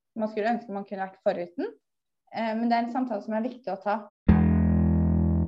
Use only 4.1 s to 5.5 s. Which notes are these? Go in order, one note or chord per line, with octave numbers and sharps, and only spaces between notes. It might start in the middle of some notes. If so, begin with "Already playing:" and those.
E2 G#3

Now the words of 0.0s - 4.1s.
man skulle ønske man kunne vært foruten. Eh, men det er en samtale som er viktig å ta.